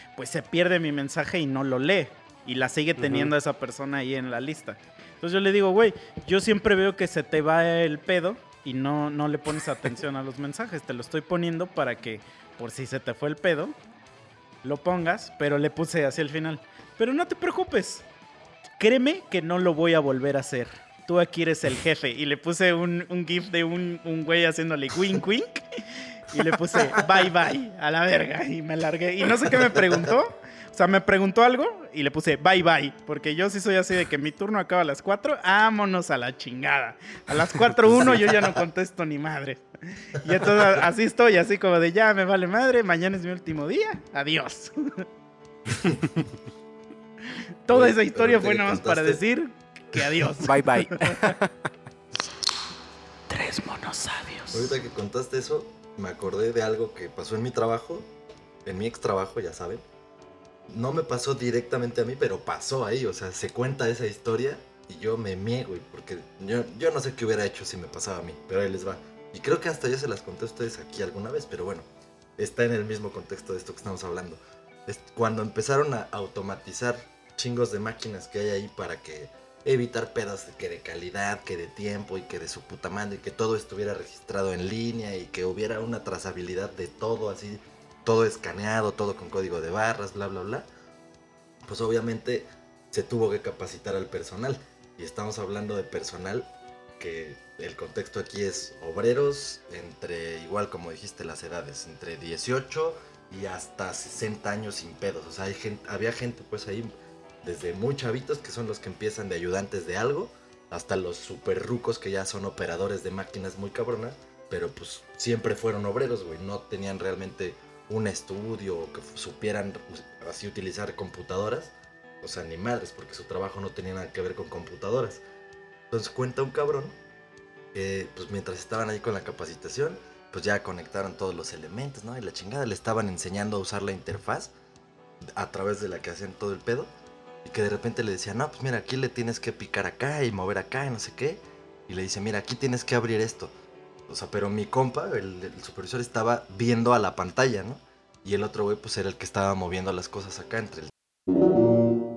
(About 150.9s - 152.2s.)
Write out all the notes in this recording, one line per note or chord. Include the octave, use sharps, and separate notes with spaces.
F#2
E2
F#3
E2
A#2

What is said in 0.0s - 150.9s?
pues se pierde mi mensaje y no lo lee. Y la sigue teniendo esa persona ahí en la lista. Entonces yo le digo, güey, yo siempre veo que se te va el pedo y no, no le pones atención a los mensajes. Te lo estoy poniendo para que, por si se te fue el pedo, lo pongas, pero le puse así al final. Pero no te preocupes, créeme que no lo voy a volver a hacer. Tú aquí eres el jefe. Y le puse un, un gif de un, un güey haciéndole wink wink. Y le puse bye bye a la verga. Y me largué. Y no sé qué me preguntó. O sea, me preguntó algo y le puse bye bye. Porque yo sí soy así de que mi turno acaba a las 4. Vámonos a la chingada. A las 4.1 yo ya no contesto ni madre. Y entonces así estoy, así como de ya me vale madre. Mañana es mi último día. Adiós. Toda esa historia fue nada más para decir que adiós. Bye bye. Tres monos sabios. Ahorita que contaste eso, me acordé de algo que pasó en mi trabajo, en mi ex trabajo, ya saben. No me pasó directamente a mí, pero pasó ahí, o sea, se cuenta esa historia y yo me miego, güey, porque yo, yo no sé qué hubiera hecho si me pasaba a mí, pero ahí les va. Y creo que hasta yo se las conté a ustedes aquí alguna vez, pero bueno, está en el mismo contexto de esto que estamos hablando. Cuando empezaron a automatizar chingos de máquinas que hay ahí para que evitar pedos que de calidad, que de tiempo y que de su puta madre, y que todo estuviera registrado en línea y que hubiera una trazabilidad de todo así, todo escaneado, todo con código de barras, bla, bla, bla. Pues obviamente se tuvo que capacitar al personal. Y estamos hablando de personal que el contexto aquí es obreros entre, igual como dijiste, las edades, entre 18 y hasta 60 años sin pedos. O sea, hay gente, había gente pues ahí desde muy chavitos que son los que empiezan de ayudantes de algo, hasta los super rucos que ya son operadores de máquinas muy cabronas, pero pues siempre fueron obreros, güey, no tenían realmente un estudio o que supieran así utilizar computadoras, o sea, ni madres, porque su trabajo no tenía nada que ver con computadoras. Entonces cuenta un cabrón que pues mientras estaban ahí con la capacitación, pues ya conectaron todos los elementos, ¿no? Y la chingada le estaban enseñando a usar la interfaz a través de la que hacían todo el pedo. Y que de repente le decía, no, pues mira, aquí le tienes que picar acá y mover acá y no sé qué. Y le dice, mira, aquí tienes que abrir esto. O sea, pero mi compa, el supervisor, estaba viendo a la pantalla, ¿no? Y el otro güey, pues era el que estaba moviendo las cosas acá entre el